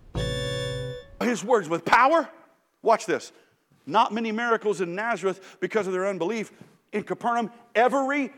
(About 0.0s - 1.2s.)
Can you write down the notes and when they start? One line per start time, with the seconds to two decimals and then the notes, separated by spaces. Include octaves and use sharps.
0.15 A1 C3 B4 C#5 A6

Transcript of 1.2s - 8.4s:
his words with power. Watch this. Not many miracles in Nazareth because of their unbelief. In Capernaum, every